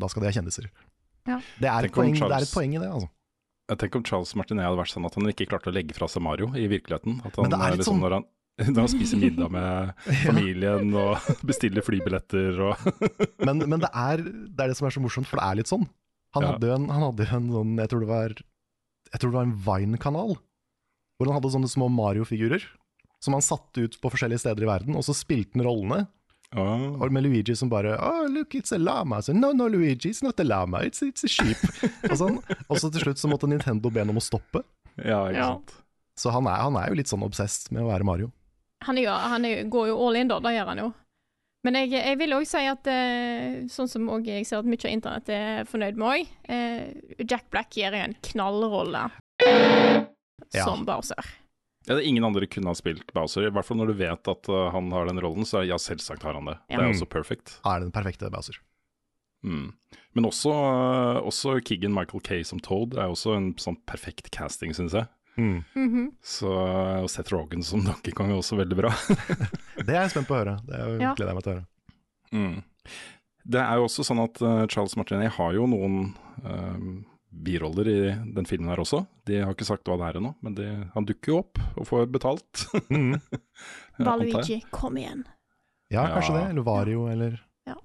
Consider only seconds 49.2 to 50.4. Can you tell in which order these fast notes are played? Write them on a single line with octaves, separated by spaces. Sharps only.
B4 C#4 A3 A#4 D4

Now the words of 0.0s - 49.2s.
Da skal de ha kjendiser. Ja. Det, er poeng, det er et poeng i det, altså. Jeg tenker om Charles Martinet hadde vært sånn at han ikke klarte å legge fra seg Mario i virkeligheten. At han, Men det er litt liksom, sånn- når, han, når han spiser middag med familien og bestiller flybilletter og Men, men det, er, det er det som er så morsomt, for det er litt sånn. Han Ja. hadde jo en, han hadde en sånn, jeg tror det var Jeg tror det var en Vine-kanal, hvor han hadde sånne små Mario-figurer. Som han satte ut på forskjellige steder i verden, og så spilte han rollene. Oh. Og med Luigi som bare Oh, look, it's a llama. Så, no, no, Luigi, it's not a llama, it's, it's a sheep. og, sånn. og så til slutt så måtte Nintendo be ham om å stoppe. Ja, ikke Ja. sant. Så han er, han er jo litt sånn obsess med å være Mario. Han, jo, han jo- går jo all in, da. Det gjør han jo. Men jeg, jeg vil òg si at eh, sånn som jeg ser at mye av internett er fornøyd med òg, eh, Jack Black gir en knallrolle